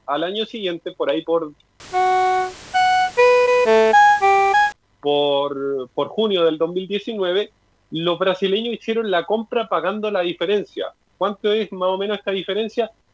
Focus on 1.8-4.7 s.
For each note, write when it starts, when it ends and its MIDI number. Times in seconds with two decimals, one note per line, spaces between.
1.94 2.46 66
2.74 3.05 78
3.18 3.45 71
3.47 3.66 71
3.66 3.90 57
3.93 4.14 80
4.22 4.53 67
4.54 4.66 80